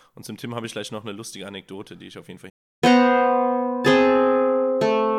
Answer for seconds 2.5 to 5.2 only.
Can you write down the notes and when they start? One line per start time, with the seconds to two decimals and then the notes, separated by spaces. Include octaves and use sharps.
2.83 B3 C5 F#5 A#5
3.84 C4 G#4 A5
4.81 A3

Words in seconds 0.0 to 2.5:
Und zum Tim habe ich gleich noch eine lustige Anekdote, die ich auf jeden Fall